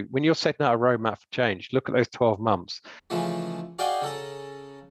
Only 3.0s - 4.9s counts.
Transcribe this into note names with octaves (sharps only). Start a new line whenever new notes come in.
C#3 E3 F3 G#3 A3
F#4 G#4 D5 D#5 F5 G5
C#3 A4 A#5